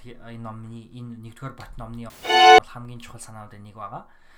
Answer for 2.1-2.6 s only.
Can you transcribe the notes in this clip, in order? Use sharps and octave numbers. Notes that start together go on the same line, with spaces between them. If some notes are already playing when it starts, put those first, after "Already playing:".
F4 A4 F#5